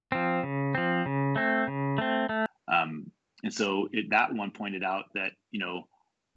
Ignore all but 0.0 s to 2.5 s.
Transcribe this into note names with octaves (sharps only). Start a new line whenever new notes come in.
F3 C4
C#3
F3 C4
C#3
A3 C4
C#3
A3 C4
A3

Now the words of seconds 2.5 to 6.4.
Um, and so it, that one pointed out that you know